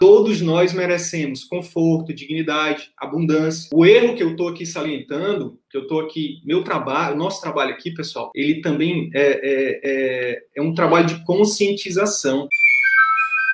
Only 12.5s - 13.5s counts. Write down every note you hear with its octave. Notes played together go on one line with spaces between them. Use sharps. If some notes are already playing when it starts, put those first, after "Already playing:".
D7
C#7
G6
E6
D#7
G6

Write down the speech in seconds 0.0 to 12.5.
Todos nós merecemos conforto, dignidade, abundância. O erro que eu estou aqui salientando que eu estou aqui, meu trabalho, nosso trabalho aqui, pessoal, ele também é, é, é, é, um trabalho de conscientização.